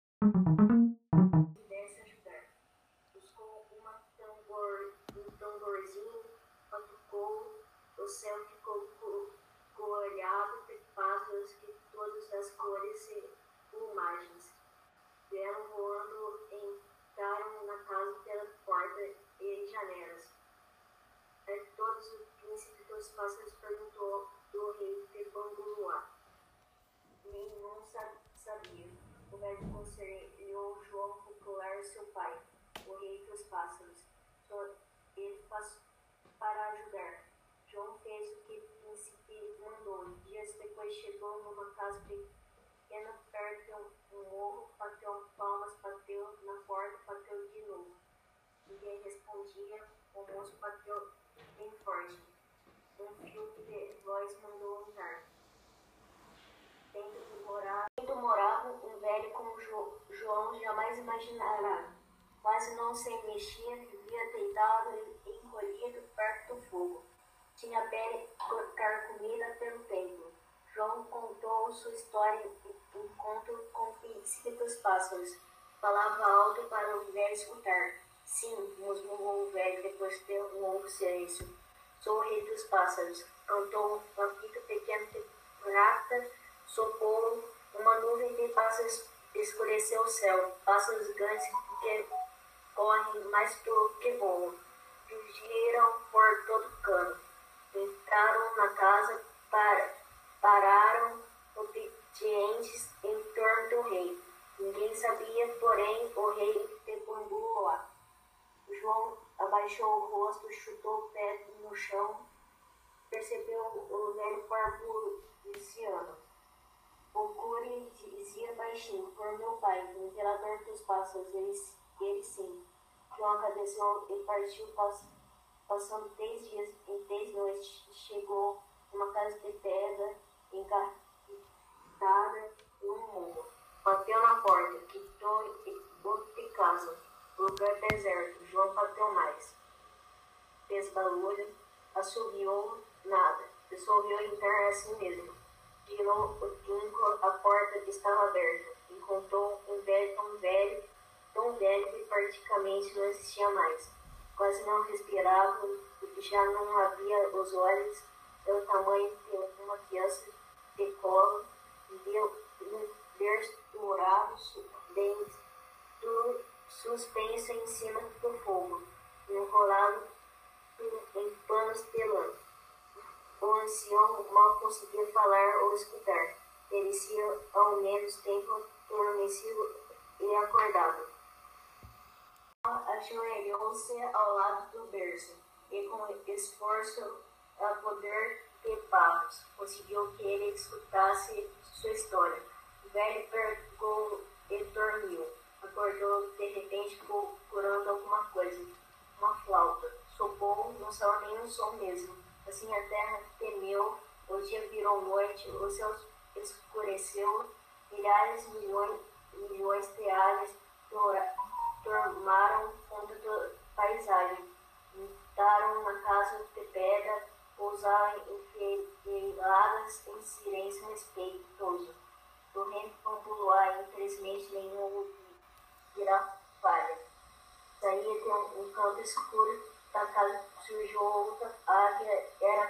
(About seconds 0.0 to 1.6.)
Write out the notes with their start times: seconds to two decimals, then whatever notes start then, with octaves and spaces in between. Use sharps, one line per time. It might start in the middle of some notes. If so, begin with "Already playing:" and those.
0.22 G#3
0.34 F#3
0.46 D#3
0.59 G#3
0.70 A#3
1.13 D#3
1.18 F#3
1.33 D#3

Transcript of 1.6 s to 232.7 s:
pudesse ajudar. Buscou uma tambor, um tamborzinho, batucou, o céu ficou coloreado de pássaros de todas as cores e plumagens. Vieram voando, entraram na casa pela porta e janelas. É, todos os príncipes dos pássaros perguntou do rei de Banguluá. Nenhum sabia o velho conselhou João Popular, seu pai, o rei dos pássaros. Ele passou para ajudar. João fez o que o príncipe mandou. Dias depois chegou numa casa pequena perto de um morro, bateu palmas, bateu na porta, bateu de novo. Ninguém respondia, o moço bateu bem forte. Um fio de voz mandou entrar. Dentro do morava, dentro morava um velho como jo, João jamais imaginará. Quase não se mexia, vivia deitado e encolhido perto do fogo. Tinha pele carcomida pelo tempo. João contou sua história em encontro com dos pássaros. Falava alto para o velho escutar. Sim, musmurou o velho depois de um longo silêncio. sou o rei dos pássaros. Cantou um apito pequeno de prata, soprou uma nuvem de pássaros, escureceu o céu. Pássaros grandes que correm mais do que voam. Fugiram por todo cano. Entraram na casa, para, pararam obedientes em torno do rei. Ninguém sabia, porém, o rei de Bambuloá. João abaixou o rosto, chutou o pé no chão, percebeu o velho barbuciano. O Curi dizia baixinho, por meu pai, o velador dos pássaros, ele, ele sim. João agradeceu e partiu, passando três dias e três noites, chegou numa casa de pedra, encartada em um mundo. Bateu na porta, quitou de casa lugar deserto. João bateu mais. Fez barulho, assobiou, nada. Resolveu entrar assim mesmo. Tirou o trinco, a porta estava aberta. Encontrou um velho tão velho, tão velho que praticamente não existia mais. Quase não respirava, já não havia os olhos, pelo tamanho de uma criança de colo, deu um berço dourado, dentes, tudo suspensa em cima do fogo, enrolado em panos pelando. O ancião mal conseguia falar ou escutar. Parecia ao menos tempo adormecido e acordado. Ajoelhou-se ao lado do berço e, com esforço a poder de barros, conseguiu que ele escutasse sua história. O velho pergou e dormiu acordou de repente procurando alguma coisa. Uma flauta. Sopou, não saiu nenhum som mesmo. Assim a terra temeu, o dia virou noite, o céu escureceu, milhares, milhões, milhões tomaram conta da paisagem. Entraram na casa de pedra, pousaram enfileiradas em silêncio respeitoso. Do rei popular, infelizmente, nenhum falha. Saía de um, canto escuro da casa surgiu outra águia, era